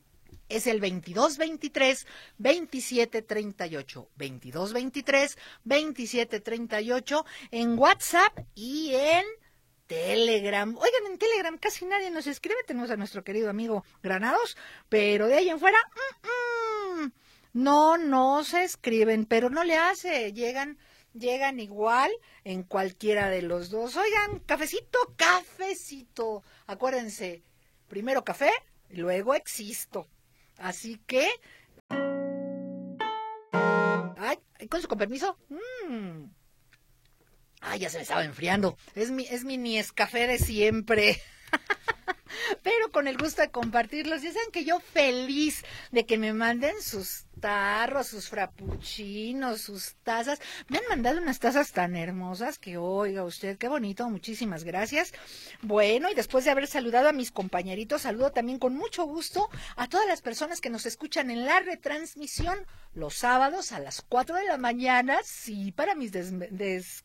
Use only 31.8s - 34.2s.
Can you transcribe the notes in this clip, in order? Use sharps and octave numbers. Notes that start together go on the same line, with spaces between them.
B1 C#4
A4
F3 F#3 G#3 A#4